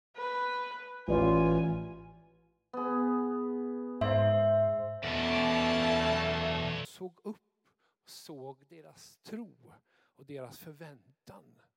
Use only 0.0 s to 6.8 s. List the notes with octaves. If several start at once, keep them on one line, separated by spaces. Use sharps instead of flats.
B4
A1 F4 B4 D5 G#5
B3 G#4
G#2 C5 E5
E2 B2 A3 A#3 C#4 B4 D5 A5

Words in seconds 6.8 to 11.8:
såg upp och såg deras tro och deras förväntan